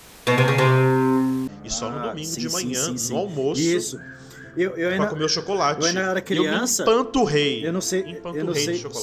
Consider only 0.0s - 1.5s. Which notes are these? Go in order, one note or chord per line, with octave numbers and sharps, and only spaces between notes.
B2
C3
C#3
C3